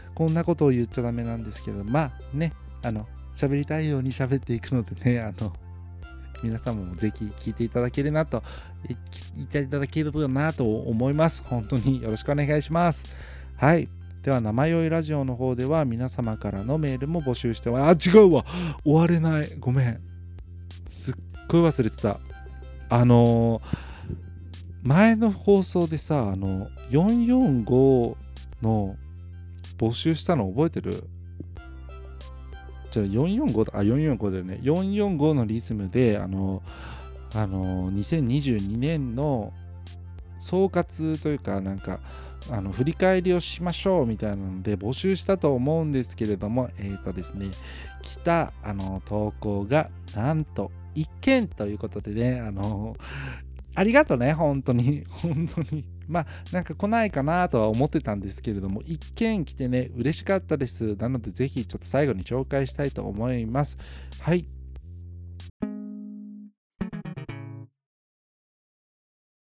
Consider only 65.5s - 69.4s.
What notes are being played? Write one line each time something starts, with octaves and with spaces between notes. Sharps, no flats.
G#3 C4
F#3 A3
E3 G#3
D#3 F#3
C3 D#3
A2 C#3